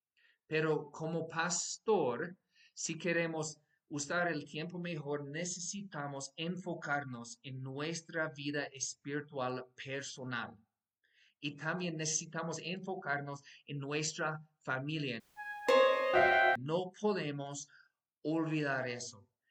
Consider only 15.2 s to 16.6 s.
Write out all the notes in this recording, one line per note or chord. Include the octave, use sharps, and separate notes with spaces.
G#5
C5 C#5 D#5
F#4 E5 F5 G5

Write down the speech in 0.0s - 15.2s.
Pero como pastor, si queremos usar el tiempo mejor, necesitamos enfocarnos en nuestra vida espiritual personal. Y también necesitamos enfocarnos en nuestra familia.